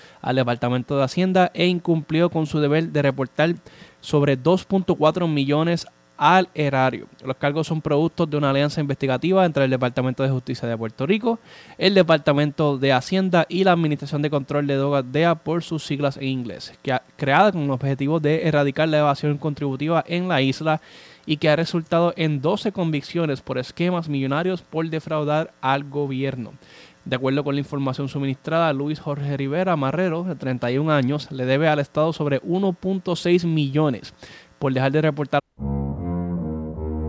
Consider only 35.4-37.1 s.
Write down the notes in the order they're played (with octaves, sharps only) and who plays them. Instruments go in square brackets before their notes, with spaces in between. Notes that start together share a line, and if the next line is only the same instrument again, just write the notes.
[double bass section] C#2
F2
D#2
D#2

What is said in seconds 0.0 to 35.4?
al Departamento de Hacienda e incumplió con su deber de reportar sobre 2.4 millones al erario. Los cargos son productos de una alianza investigativa entre el Departamento de Justicia de Puerto Rico, el Departamento de Hacienda y la Administración de Control de Drogas DEA por sus siglas en inglés, que ha, creada con el objetivo de erradicar la evasión contributiva en la isla y que ha resultado en 12 convicciones por esquemas millonarios por defraudar al gobierno. De acuerdo con la información suministrada, Luis Jorge Rivera Marrero, de 31 años, le debe al Estado sobre 1.6 millones por dejar de reportar